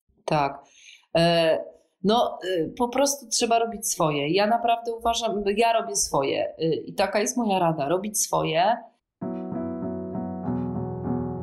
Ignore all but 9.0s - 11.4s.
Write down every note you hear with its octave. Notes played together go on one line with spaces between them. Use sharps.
F#3 B3 E4
F#3 B3 E4
F#3 B3 E4
F#3 B3 E4
E2 B2 F#3
E2 B2 F#3
E2 B2 F#3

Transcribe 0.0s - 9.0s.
Tak. E no y, po prostu trzeba robić swoje. Ja naprawdę uważam, ja robię swoje y, i taka jest moja rada, robić swoje